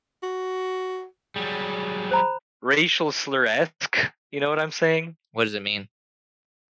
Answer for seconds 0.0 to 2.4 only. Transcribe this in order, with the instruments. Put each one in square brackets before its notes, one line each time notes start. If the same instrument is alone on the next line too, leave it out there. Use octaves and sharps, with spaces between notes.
[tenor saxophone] F#4
[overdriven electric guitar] F#3 G3 [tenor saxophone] G#4
[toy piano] C5 A#5 B5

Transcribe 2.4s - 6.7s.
racial slur esque. You know what I'm saying? What does it mean?